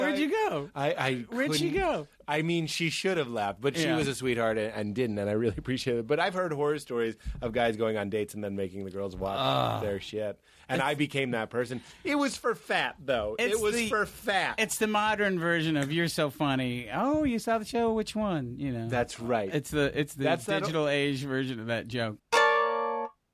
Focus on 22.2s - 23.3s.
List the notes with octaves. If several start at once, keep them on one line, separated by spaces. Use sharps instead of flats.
A#3 C#5 D5 A5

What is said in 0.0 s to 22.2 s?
where'd I- you go? I, I Where'd she couldn't- go? I mean, she should have laughed, but she Yeah. was a sweetheart and, and didn't, and I really appreciate it. But I've heard horror stories of guys going on dates and then making the girls watch their shit, and I became that person. It was for fat, though. It's it was the- for fat. It's the modern version of "You're so funny." Oh, you saw the show? Which one? You know, That's right. It's the it's the That's that- digital age version of that joke.